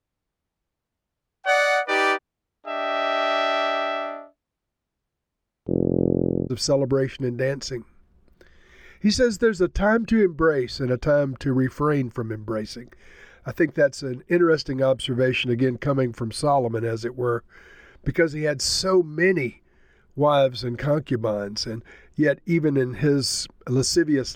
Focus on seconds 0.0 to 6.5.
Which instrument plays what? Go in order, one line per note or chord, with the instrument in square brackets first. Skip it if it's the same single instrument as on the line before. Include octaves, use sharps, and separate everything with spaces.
[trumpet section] D5 D#5 F#5
D#4 G4 B4 D5
D4 G4 D#5 E5
[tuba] F1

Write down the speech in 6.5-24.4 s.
of celebration and dancing. He says there's a time to embrace and a time to refrain from embracing. I think that's an interesting observation, again, coming from Solomon, as it were, because he had so many wives and concubines, and yet, even in his lascivious